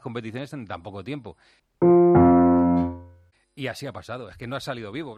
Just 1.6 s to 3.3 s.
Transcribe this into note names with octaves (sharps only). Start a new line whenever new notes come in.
F3
F2